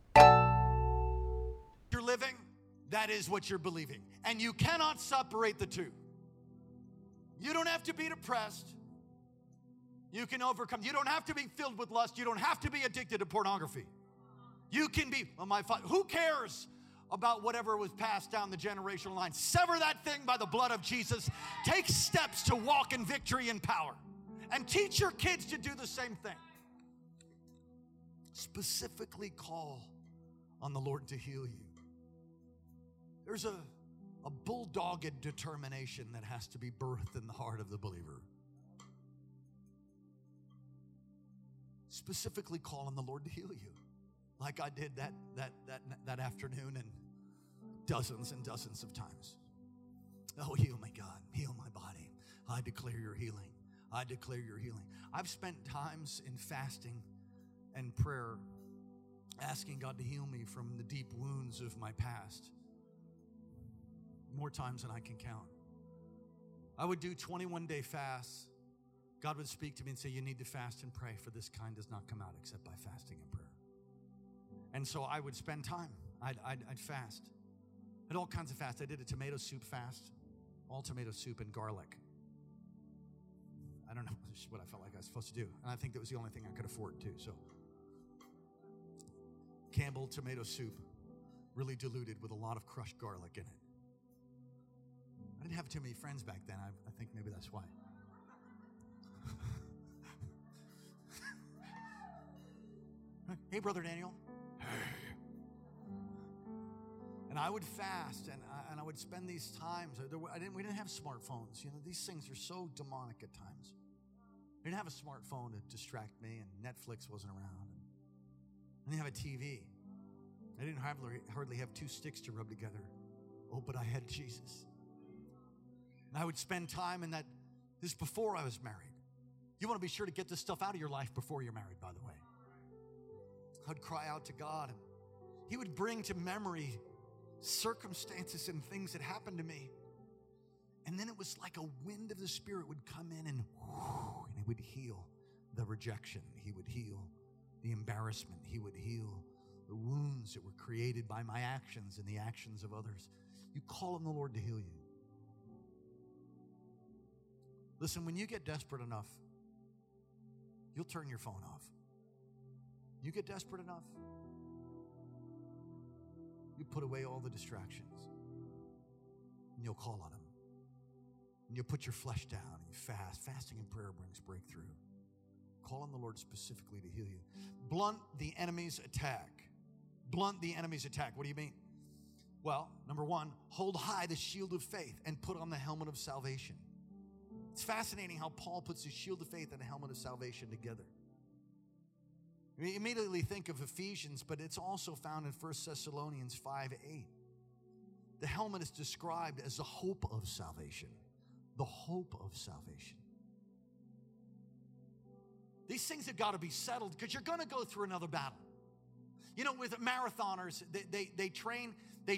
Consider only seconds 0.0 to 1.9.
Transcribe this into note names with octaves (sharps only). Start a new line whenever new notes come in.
B1 F#4 A4 D5 F#5 G#5 A5 E6